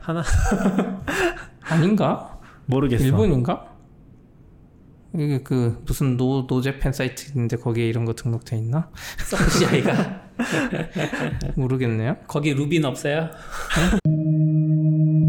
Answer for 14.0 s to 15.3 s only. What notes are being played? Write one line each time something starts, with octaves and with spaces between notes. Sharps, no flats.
D#3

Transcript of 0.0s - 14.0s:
하나 아닌가? 모르겠어. 일본인가? 이게 그 무슨 No No Japan 사이트인데 거기에 이런 거 등록돼 있나? CircleCI가 모르겠네요. 거기 Ruby는 없어요?